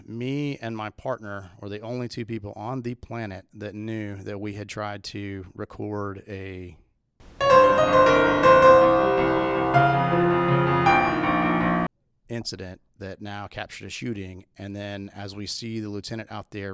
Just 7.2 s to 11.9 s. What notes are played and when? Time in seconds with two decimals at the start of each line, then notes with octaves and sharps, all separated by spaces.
7.41 C#5
7.50 G2 C5
7.64 C5
7.69 G2
7.78 D#5
7.87 G1
7.93 C5
8.06 G1 A#4
8.25 G1
8.43 G1 C5
8.62 C2 C5
8.81 C2
8.99 G3
9.18 C2
9.36 G3
9.55 C2
9.74 C#3 F5
9.93 F2
10.12 F3
10.30 F2
10.48 C#3
10.67 F2
10.86 A#1 G5
11.05 D#3
11.23 A#1
11.42 A#1
11.61 A#1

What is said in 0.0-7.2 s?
Me and my partner were the only two people on the planet that knew that we had tried to record a